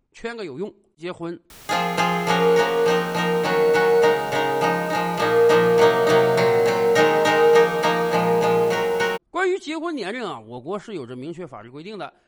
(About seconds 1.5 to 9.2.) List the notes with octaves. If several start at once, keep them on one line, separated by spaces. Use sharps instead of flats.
F3 C4 F4 G#4
F3 C4 F4 G#4
F3 A#3 C#4 F#4 A#4
F3 A#3 C#4 F#4 A#4
F3 C4 D#4 A#4
F3 C4 D#4 A#4
D#3 F#3 C#4 F#4
D#3 F#3 C#4 F#4
C#3 G#3 D#4 A#4
C#3 G#3 D#4 A#4
F3 G#3 D#4
F3 G#3 D#4
A#2 F3 A#3 D#4
A#2 F3 A#3 D#4
C3 F#3 A#3 D#4
C3 F#3 A#3 D#4
A#2 F#3 C4
A#2 F#3 C4
D#3 G#3 C4 D#4 A#4
D#3 G#3 C4 D#4 A#4
F3 A#3 D#4 A#4
F3 A#3 D#4 A#4
A#2 F3 G#3
A#2 F3 G#3
F#3 C4 F#4 A#4
F#3 C4 F#4 A#4